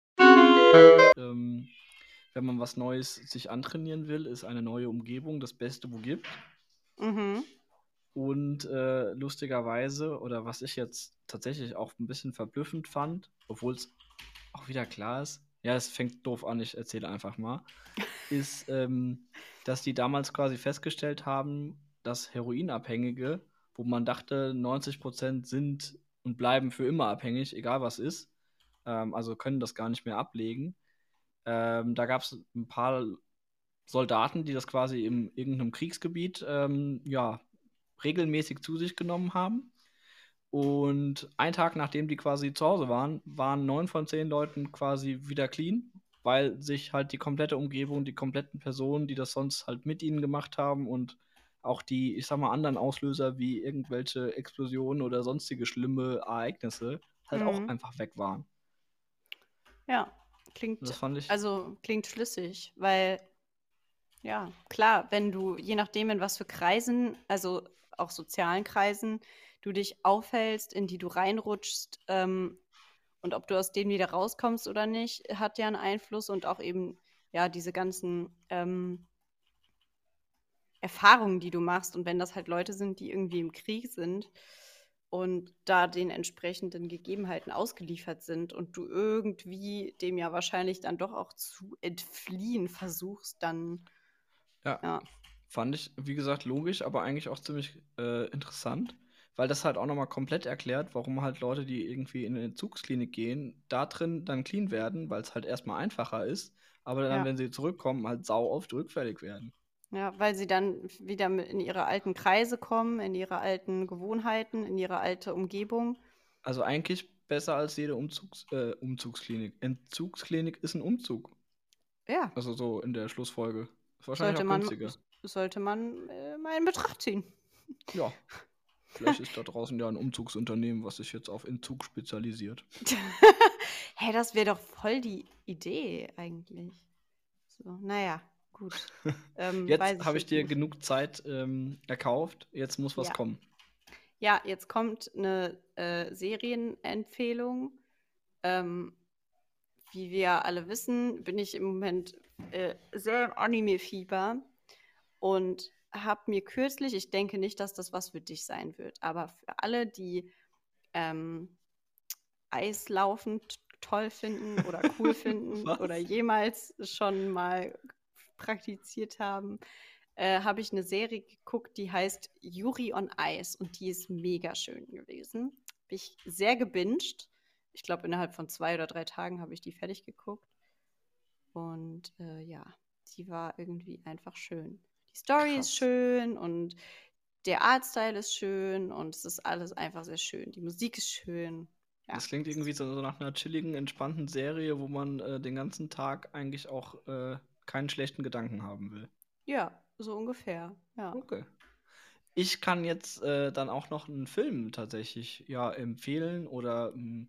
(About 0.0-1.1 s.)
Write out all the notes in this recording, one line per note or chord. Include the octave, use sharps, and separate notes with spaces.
C4 C#4 F#4 G#4
F4
G#4 B4
E3
C5 D5 D#5